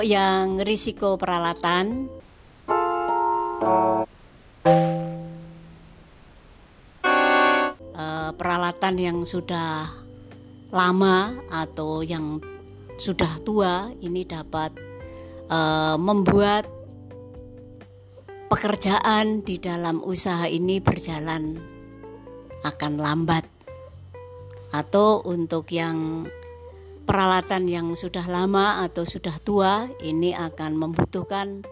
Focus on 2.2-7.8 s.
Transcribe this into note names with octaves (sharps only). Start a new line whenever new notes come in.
F4 G#4 A4 F5
A#5
A2 F#3
E3 E4 C5 D#5 G5
C4 D4 D#4 F#4 G4 C#5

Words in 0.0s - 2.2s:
yang risiko peralatan